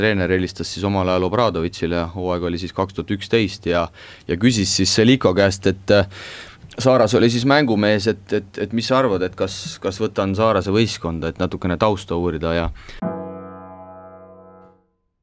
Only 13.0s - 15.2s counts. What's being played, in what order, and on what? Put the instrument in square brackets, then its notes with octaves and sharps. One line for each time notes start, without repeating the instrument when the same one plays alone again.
[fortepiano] F#2 E3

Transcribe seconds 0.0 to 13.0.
treener, helistas siis omal ajal Obradovitšile, hooaeg oli siis kaks tuhat üksteist ja ja küsis siis Seliko käest, et Saaras oli siis mängumees, et, et, et mis sa arvad, et kas, kas võtan Saarase võistkonda, et natukene tausta uurida ja